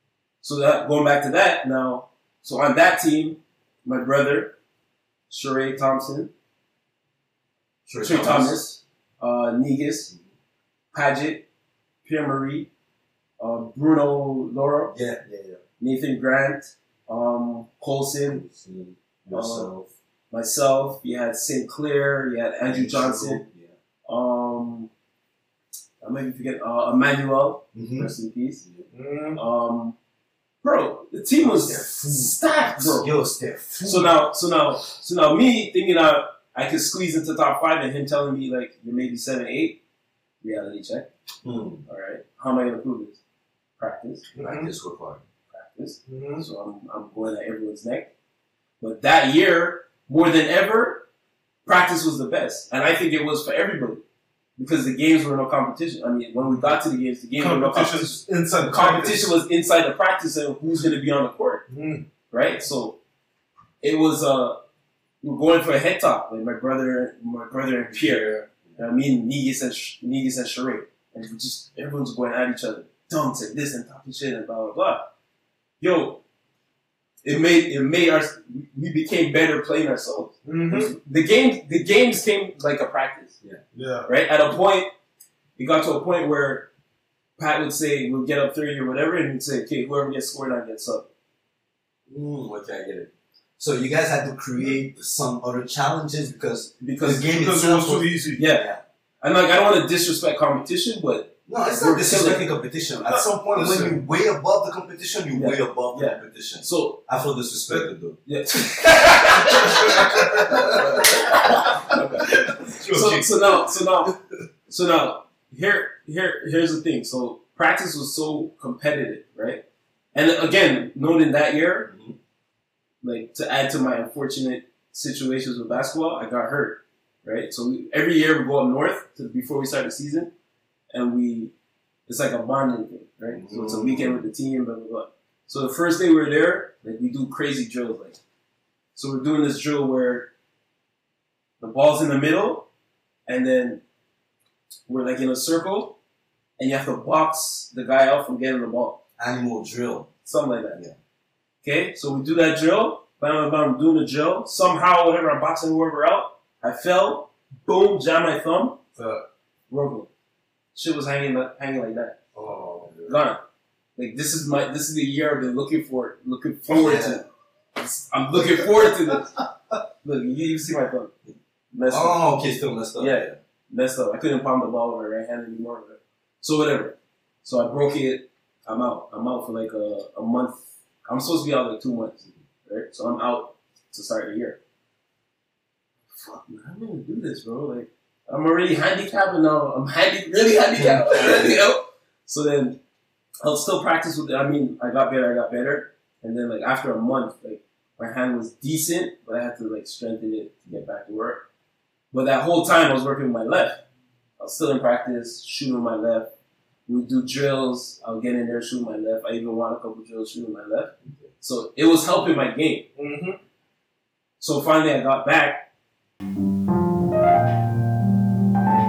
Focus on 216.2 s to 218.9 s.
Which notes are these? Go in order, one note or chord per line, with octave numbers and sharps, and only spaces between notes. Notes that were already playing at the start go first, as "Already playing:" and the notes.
Already playing: G2
G2
F3
F3
D#5
F5
A#2 G5
A#2
G3
G3
G5
A2 A5